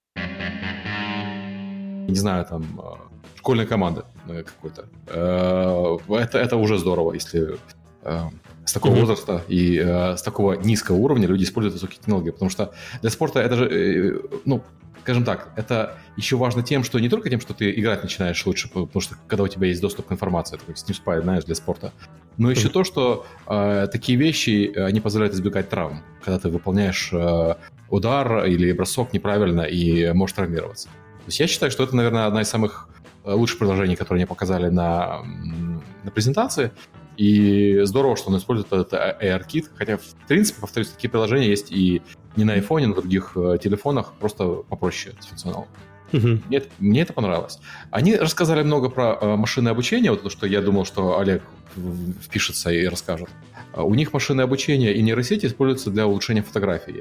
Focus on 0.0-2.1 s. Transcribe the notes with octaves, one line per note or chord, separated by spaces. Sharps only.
F2 G3
F#3
G3
F2
G#3
F#2
G3
G#2
G3